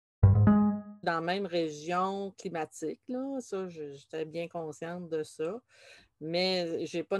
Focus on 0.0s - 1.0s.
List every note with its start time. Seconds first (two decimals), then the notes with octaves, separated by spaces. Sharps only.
0.23 G2
0.35 G#2
0.47 G#3